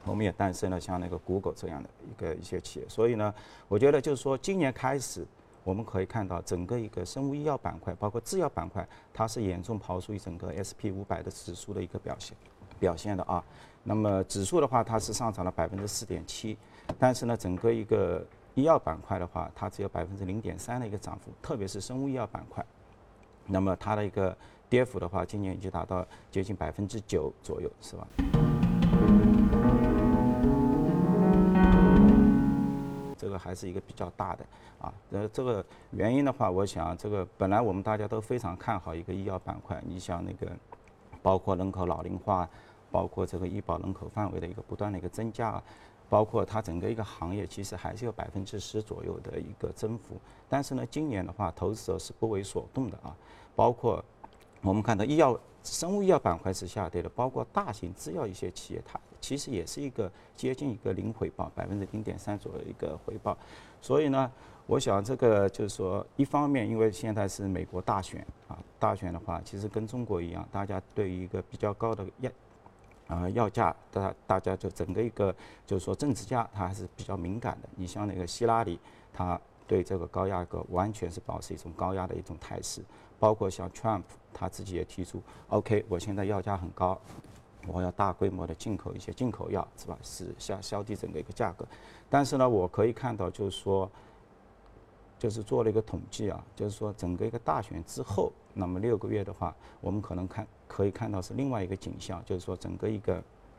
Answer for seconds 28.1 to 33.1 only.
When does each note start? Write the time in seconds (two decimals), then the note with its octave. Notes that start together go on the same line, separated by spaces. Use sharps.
28.19 C#4
28.34 A#2 D#3
28.63 F3
28.82 F3
28.93 A#2 F#3
29.02 G#2
29.08 G#3
29.17 G#2
29.23 A#3
29.34 D#4
29.38 C#4
29.53 A#2 D#4
29.63 B2
29.69 D#4
29.72 A#2
29.84 C#4
29.90 G#2
29.98 B3
30.01 A#2
30.13 B2 A#3
30.43 C#3 B3
30.73 D#3 C#4
30.88 F3
31.02 F#3
31.13 G#3
31.22 F#3
31.33 D#4
31.55 F#3
31.63 F3 C#4
31.72 D#3 D#4
31.83 C#3
31.93 C#3 G#3
32.08 A#3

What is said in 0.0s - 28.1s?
我们也诞生了像那个 Google 这样的一个一些企业。所以呢，我觉得就是说今年开始。我们可以看到，整个一个生物医药板块，包括制药板块，它是严重跑输于整个 SP 五百的指数的一个表现 表现的啊。那么指数的话，它是上涨了百分之四点七，但是呢，整个一个医药板块的话，它只有百分之零点三的一个涨幅，特别是生物医药板块，那么它的一个。跌幅的话，今年已经达到接近百分之九左右，是吧？